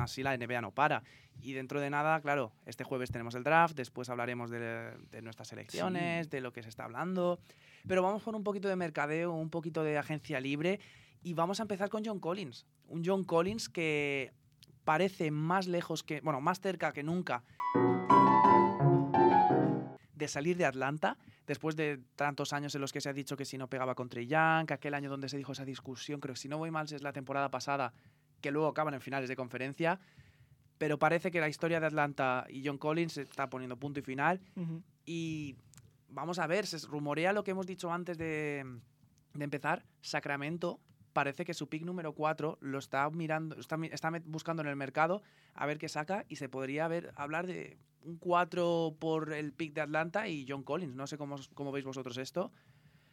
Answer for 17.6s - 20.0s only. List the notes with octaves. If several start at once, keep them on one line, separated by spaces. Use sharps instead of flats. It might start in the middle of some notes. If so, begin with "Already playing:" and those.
Already playing: B5 C#6
B2 F#3
C3 E3 G3 B5 C#6
A5 B5
A#2 G3 A5 B5
C#3 F3
A#2 F#3 G5 A5
F#5 G#5
C3 D#3 G3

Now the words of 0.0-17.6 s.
así la NBA no para. Y dentro de nada, claro, este jueves tenemos el draft, después hablaremos de, de nuestras elecciones, de lo que se está hablando. Pero vamos con un poquito de mercadeo, un poquito de agencia libre y vamos a empezar con John Collins. Un John Collins que parece más lejos que, bueno, más cerca que nunca